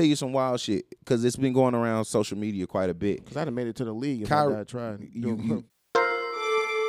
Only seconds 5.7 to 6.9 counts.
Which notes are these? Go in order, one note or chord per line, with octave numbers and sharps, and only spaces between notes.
F4 A#4 C5 E6 C7
A4 D6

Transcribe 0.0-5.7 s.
you some wild shit because it's been going around social media quite a bit. because I'd have made it to the league if Kyrie, I died trying. you, you,